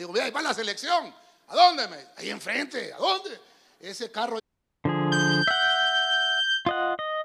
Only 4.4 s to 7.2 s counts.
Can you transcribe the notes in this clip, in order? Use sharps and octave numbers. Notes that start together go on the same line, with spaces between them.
D3 F3 G#4
G6
E5 F#5
F4 D#5 F#5
D#5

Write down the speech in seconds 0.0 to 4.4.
digo, ahí va la selección. ¿A dónde? Me? Ahí enfrente, ¿a dónde? Ese carro